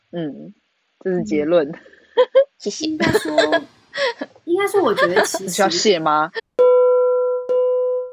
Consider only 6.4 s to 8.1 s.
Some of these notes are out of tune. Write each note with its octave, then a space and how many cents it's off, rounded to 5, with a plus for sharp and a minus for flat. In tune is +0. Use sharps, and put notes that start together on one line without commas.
B4 +15
B4 +25